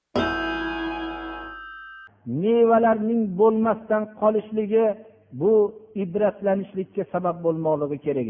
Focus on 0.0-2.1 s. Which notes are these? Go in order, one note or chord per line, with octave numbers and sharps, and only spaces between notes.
G#1 E4 E5 G#5 D#6 E6 G6